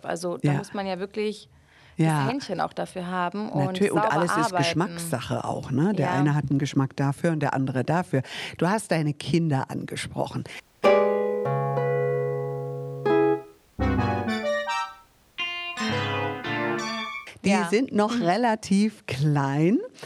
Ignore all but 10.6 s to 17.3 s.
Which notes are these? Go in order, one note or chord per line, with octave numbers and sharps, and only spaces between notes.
G#3 G4 B4 D5
C#3
B4
E4 G#4
C#2 G2 C4 F#4
G2 A#2 B3 F#4 G#5
A3 F#5 A6 D7
D5 A#6
G5 A#5 D6 E6
F4
A3 B3 C4 C6 A#6
G#2 C#3 B4
A#2 D3 A3 F4
C#6 D6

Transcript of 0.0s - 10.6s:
Also da Ja. muss man ja wirklich Ja. das Händchen auch dafür haben und Natürlich, und alles ist arbeiten. Geschmackssache auch. Ne? Der Ja. eine hat einen Geschmack dafür und der andere dafür. Du hast deine Kinder angesprochen.